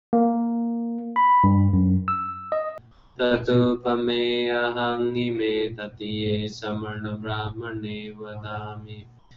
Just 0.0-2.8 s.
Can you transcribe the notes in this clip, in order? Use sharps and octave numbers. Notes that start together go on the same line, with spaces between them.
A#3
B5
G2
F#2
E6
D#5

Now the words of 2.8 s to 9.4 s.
ततोपमे अहङ्गिमे ततीये समणब्राह्मणे वदामि